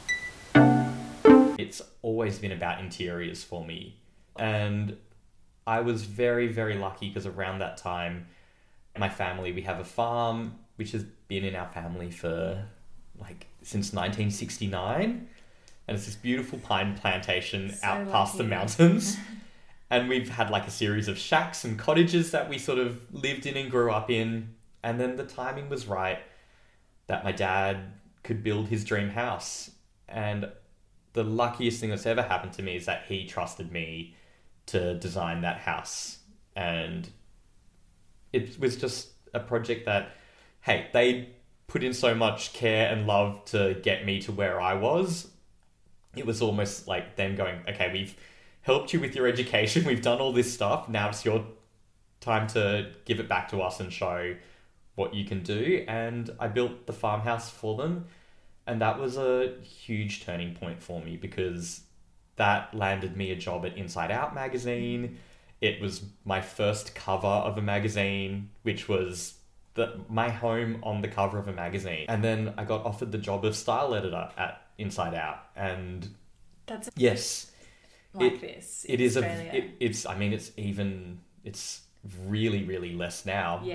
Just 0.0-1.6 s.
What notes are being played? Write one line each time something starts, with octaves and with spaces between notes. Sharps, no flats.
B6
C3 A#3 D4 F#5
C4 D4 A4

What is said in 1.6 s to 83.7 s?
It's always been about interiors for me. And I was very, very lucky because around that time, my family, we have a farm which has been in our family for like since 1969. And it's this beautiful pine plantation So out past the mountains. and we've had like a series of shacks and cottages that we sort of lived in and grew up in. And then the timing was right that my dad could build his dream house. And the luckiest thing that's ever happened to me is that he trusted me to design that house. And it was just a project that, hey, they put in so much care and love to get me to where I was. It was almost like them going, okay, we've helped you with your education, we've done all this stuff, now it's your time to give it back to us and show what you can do. And I built the farmhouse for them. And that was a huge turning point for me because that landed me a job at Inside Out magazine. It was my first cover of a magazine, which was the, my home on the cover of a magazine. And then I got offered the job of style editor at Inside Out. And That's yes, like It- this. it is a it, it's i mean it's even it's really really less now Yes.